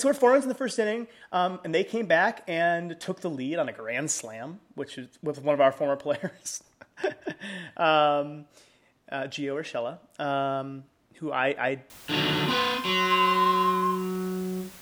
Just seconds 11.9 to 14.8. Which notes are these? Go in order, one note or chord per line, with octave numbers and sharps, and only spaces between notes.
D3 D#3 F#3
C4 B4 C6
F#3